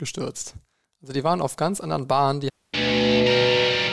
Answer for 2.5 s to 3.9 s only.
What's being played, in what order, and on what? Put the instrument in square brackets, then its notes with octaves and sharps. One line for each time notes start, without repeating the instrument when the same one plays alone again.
[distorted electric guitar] D2 [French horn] B2
[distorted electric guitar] G3 A#4